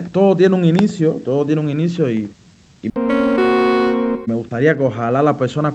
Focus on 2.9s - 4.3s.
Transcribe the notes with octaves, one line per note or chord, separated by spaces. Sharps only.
A#3 C4
C#4
F#4